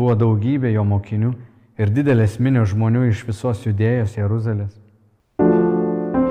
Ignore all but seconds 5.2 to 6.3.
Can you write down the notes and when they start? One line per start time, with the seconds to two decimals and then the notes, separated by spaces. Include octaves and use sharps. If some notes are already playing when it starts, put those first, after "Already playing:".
5.39 F3 A3 D4 F#4
6.14 C4